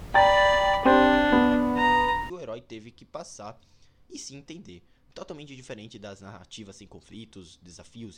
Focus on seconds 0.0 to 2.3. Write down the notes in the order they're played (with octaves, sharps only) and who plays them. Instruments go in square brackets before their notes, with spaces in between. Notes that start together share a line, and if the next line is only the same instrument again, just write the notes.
[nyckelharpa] D5 B5 [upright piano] G5 A#5 A6
[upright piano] C4 G4 C5 [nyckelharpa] D4
[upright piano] B3
[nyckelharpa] A#5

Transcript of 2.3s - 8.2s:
o herói teve que passar e se entender, totalmente diferente das narrativas sem conflitos, desafios